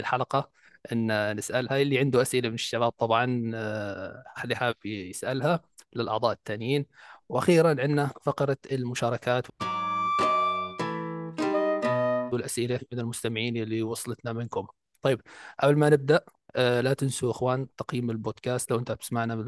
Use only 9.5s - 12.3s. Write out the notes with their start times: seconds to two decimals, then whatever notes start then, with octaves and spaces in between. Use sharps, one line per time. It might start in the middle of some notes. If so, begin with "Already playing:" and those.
9.61 G#2 F#3 D6
10.19 F#2 G4 D#5
10.79 E3 A3
11.38 G3 G#3 D#4
11.54 D#5
11.82 B2 B3 D#5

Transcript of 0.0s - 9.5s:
الحلقة أن نسألها اللي عنده أسئلة من الشباب طبعا آه، اللي حابب يسألها للأعضاء التانيين. وأخيرا عندنا فقرة المشاركات